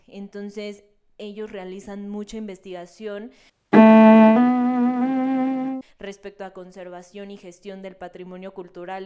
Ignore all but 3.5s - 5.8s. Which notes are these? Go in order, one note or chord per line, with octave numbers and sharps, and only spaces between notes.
A3
B3
C4